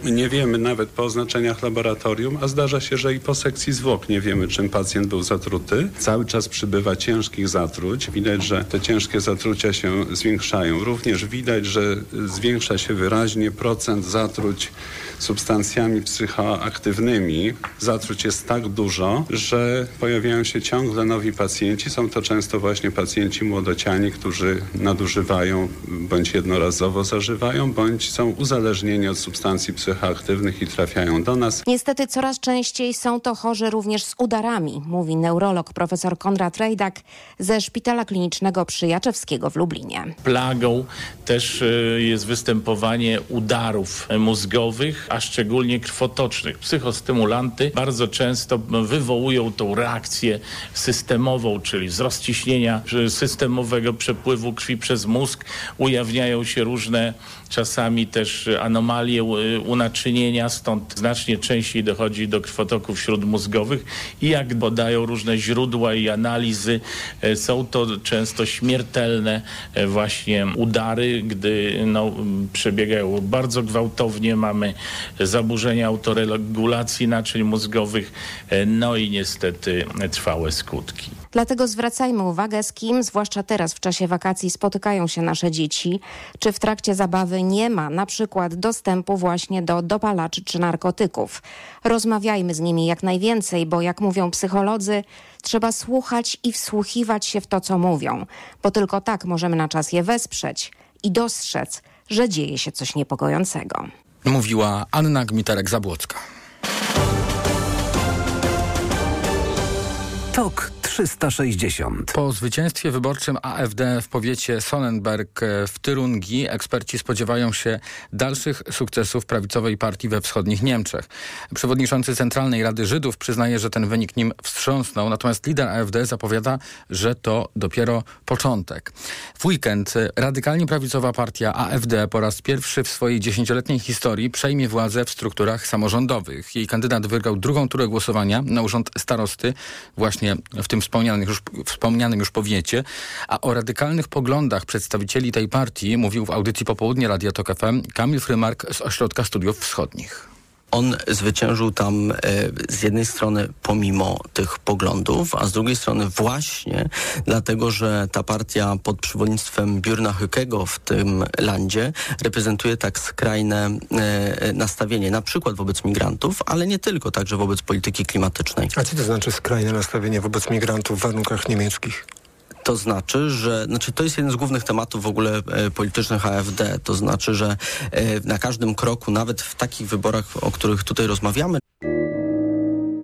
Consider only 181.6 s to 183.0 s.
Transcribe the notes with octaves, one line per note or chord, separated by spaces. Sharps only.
D#2 F4 D5 B6
A1 D#4